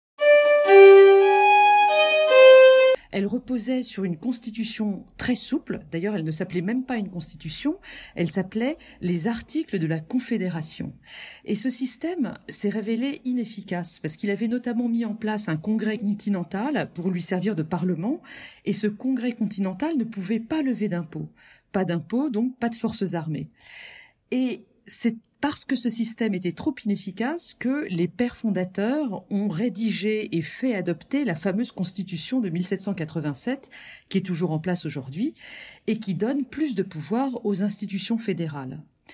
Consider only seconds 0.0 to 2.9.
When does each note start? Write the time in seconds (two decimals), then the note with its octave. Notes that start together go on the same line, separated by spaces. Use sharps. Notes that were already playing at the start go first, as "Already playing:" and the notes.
0.19 D5
0.65 G4
1.21 G#5
1.90 D#5
2.28 C5